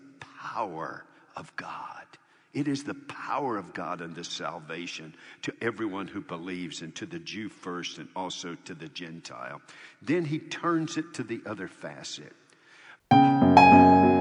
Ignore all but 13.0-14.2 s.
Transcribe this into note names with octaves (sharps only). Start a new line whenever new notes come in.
C#3 G5
F#2
G#5
F#2
F#3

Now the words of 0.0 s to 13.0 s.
power of God. It is the power of God unto salvation to everyone who believes and to the Jew first and also to the Gentile. Then he turns it to the other facet.